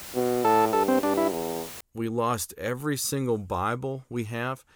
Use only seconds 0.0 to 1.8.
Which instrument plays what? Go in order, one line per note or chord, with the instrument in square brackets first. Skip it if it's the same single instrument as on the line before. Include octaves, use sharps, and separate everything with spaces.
[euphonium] B2
[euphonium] A2 [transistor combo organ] A4
[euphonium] G2 [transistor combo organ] A4
[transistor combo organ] C4
[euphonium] G2 [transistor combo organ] D4
[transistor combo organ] E4
[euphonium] E2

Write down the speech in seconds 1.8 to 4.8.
we lost every single Bible we have,